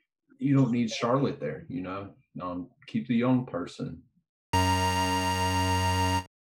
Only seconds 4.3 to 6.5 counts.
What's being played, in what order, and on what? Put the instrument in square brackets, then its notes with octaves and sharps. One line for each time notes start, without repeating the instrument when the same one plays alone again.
[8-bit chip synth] F#2 A#5